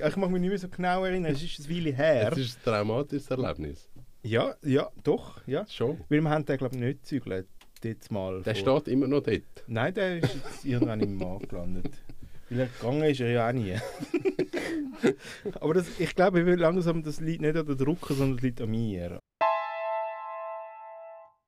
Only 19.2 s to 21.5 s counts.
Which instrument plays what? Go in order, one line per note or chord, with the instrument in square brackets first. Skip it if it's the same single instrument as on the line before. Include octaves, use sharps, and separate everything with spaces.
[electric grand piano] E5 G#5 A5 C6